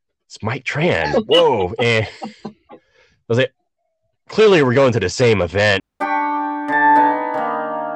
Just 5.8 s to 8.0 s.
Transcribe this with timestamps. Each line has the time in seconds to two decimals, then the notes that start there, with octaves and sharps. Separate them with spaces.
6.00 D4 G4 G5 C#6
6.68 D3 A5
6.96 B3 D#4 G#5
7.34 D#3 A#3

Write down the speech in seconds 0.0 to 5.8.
it's Mike Tran. Whoa. and I was like, clearly we're going to the same event.